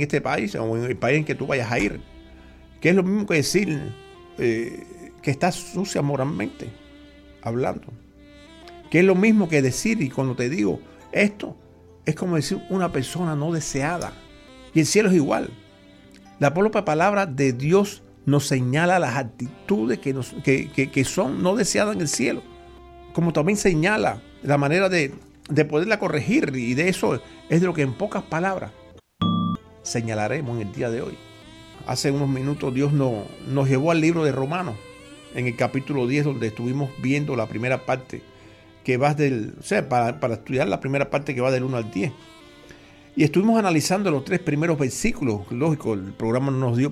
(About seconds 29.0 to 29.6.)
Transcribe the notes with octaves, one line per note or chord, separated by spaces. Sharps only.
G#2 F3 A#3 D4 D6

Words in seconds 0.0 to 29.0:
este país o en el país en que tú vayas a ir. Que es lo mismo que decir eh, que estás sucia moralmente, hablando. Que es lo mismo que decir, y cuando te digo esto, es como decir una persona no deseada. Y el cielo es igual. La propia palabra de Dios nos señala las actitudes que, que, son no deseadas en el cielo. Como también señala la manera de, de poderla corregir. Y de eso es de lo que en pocas palabras